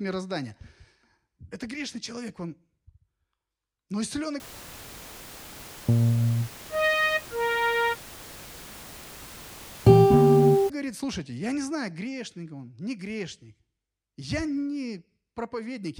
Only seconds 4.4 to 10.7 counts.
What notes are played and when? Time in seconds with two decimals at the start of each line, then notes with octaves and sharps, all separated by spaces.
5.89 A#2
6.71 D#5
7.32 A#4
9.86 A#2 E3 G4
10.10 D3 A#3 B3